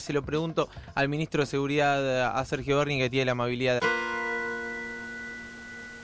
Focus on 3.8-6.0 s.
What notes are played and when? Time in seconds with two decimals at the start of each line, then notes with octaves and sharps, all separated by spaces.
3.82 A#3 F4 B4 F#6 B6